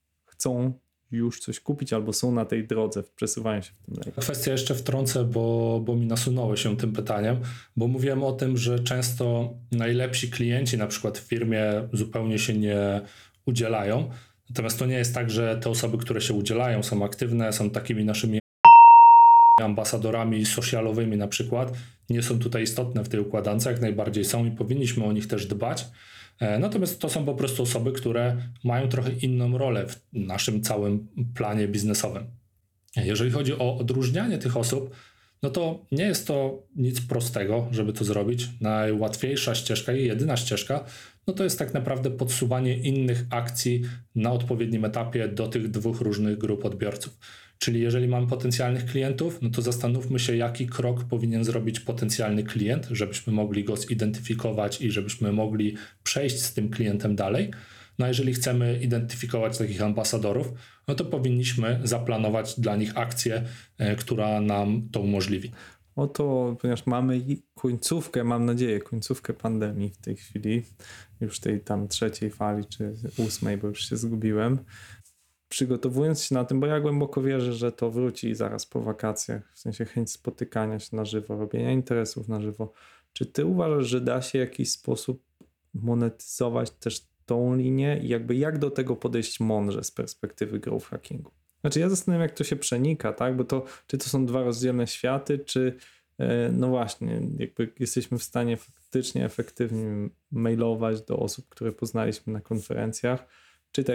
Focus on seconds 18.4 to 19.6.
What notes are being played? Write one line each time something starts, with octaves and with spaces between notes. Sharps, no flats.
A#5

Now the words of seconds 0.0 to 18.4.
chcą już coś kupić albo są na tej drodze w przesuwaniu się w tym lejku. Kwestia jeszcze wtrącę, bo, bo mi nasunęło się tym pytaniem, bo mówiłem o tym, że często najlepsi klienci na przykład w firmie zupełnie się nie udzielają. Natomiast to nie jest tak, że te osoby, które się udzielają, są aktywne, są takimi naszymi